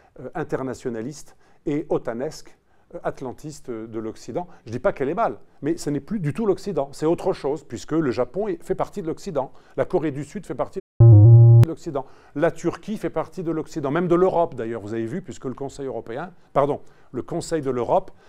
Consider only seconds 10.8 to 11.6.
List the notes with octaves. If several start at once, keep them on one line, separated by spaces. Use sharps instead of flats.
A#2
G#2
A#2